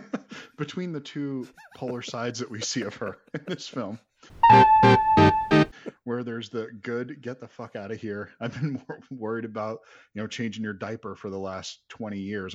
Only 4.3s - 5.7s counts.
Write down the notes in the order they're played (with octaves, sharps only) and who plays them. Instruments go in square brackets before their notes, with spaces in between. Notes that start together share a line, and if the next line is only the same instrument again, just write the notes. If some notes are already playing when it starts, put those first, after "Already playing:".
[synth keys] A#5
[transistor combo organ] A#2 G3 C4 G4 [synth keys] A5
[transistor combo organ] A#2 G3 C4 G4
G2 D#3 A3 D#4 G4
D#3 A3 D#4 G4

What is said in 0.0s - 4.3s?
between the two polar sides that we see of her in this film,